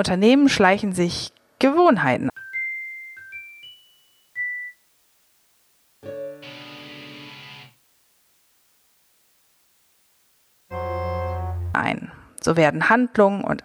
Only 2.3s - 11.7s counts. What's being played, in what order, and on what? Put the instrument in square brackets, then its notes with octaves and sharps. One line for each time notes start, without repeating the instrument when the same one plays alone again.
[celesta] G6
C7
G6
D7
F#7
B6
[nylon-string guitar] D3 C#5
[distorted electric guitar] C#2 B2
[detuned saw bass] F2 [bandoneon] F#3 [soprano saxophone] C5